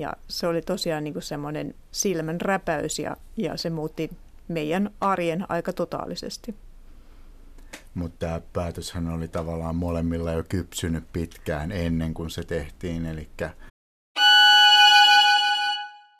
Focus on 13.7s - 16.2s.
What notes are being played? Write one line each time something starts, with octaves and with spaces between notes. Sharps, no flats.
G#5 F#6